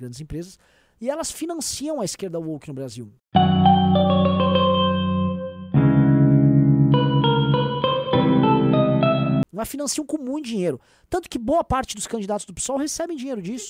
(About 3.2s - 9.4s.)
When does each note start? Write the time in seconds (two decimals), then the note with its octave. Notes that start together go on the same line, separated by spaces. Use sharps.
3.35 F#2 D#3 F#3 F#5
3.66 G5
3.95 D5
4.10 C#5
4.25 C#5
4.40 C5
4.55 C5
5.74 D2 C#3 E3 G#3
6.94 B4
7.24 A#4
7.54 B4
7.84 C5
8.13 C#2 C3 E3 G3 B4
8.43 A4
8.73 D#5
9.03 E5